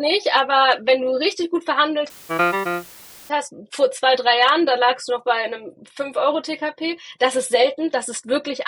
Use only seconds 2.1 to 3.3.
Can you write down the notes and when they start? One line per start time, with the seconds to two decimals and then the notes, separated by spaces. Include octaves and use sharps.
2.30 E3
2.38 F3
2.52 G3
2.65 F3